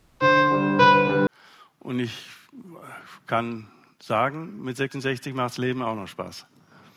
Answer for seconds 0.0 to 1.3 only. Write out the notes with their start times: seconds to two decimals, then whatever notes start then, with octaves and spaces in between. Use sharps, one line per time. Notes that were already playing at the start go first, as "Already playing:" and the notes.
0.22 D3 C5
0.51 G3 D4
0.79 D3 B4
1.07 G3 D4